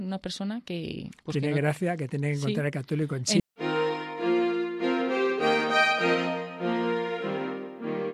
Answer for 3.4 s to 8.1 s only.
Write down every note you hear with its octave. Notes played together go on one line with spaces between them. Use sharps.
D#3 C4 F4 A#4
F3 A#3 F4
F3 C4 F4 A#4
G4 C5
D#3 A#3 D#5 G5
D#5 G5
F3 C4 A#4 D#5
F3 A#3 F4 A#4
D#3 G3 C4
D#3 G3 A#3 F4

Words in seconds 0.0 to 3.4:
En una persona que... Pues tiene gracia que tiene que encontrar el católico en China.